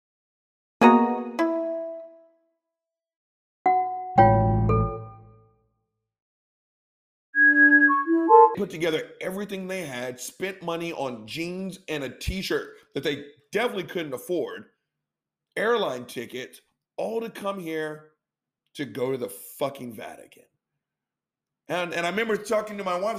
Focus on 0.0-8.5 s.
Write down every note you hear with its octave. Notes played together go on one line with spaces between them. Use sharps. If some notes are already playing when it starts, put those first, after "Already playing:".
A#3 B3 F#4 G#4 D#5 A#5
E4
F#4 F#5
A1 A2 G#3 F4 C#5 G5
A4
D4 G#6
C#6
E4
A4 A#4 A5 C6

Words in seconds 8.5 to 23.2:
put together everything they had, spent money on jeans and a t-shirt that they definitely couldn't afford, airline tickets, all to come here to go to the fucking Vatican. And and I remember talking to my wife, I